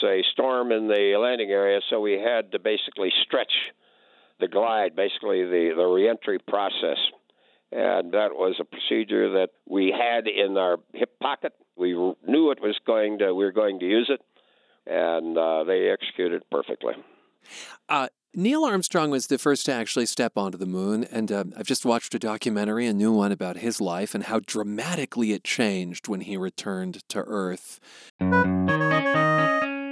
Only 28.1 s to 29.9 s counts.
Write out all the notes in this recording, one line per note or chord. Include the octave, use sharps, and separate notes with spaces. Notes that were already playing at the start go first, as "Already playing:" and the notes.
F#2
B4
F#2
D#3 C#5
C#5
C#4 D#5
C#5
D#3 D#5
C#4
C#4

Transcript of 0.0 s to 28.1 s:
a storm in the landing area, so we had to basically stretch the glide, basically the the reentry process, and that was a procedure that we had in our hip pocket. We knew it was going to we were going to use it, and uh, they executed perfectly. Uh, Neil Armstrong was the first to actually step onto the moon, and uh, I've just watched a documentary, a new one about his life and how dramatically it changed when he returned to Earth.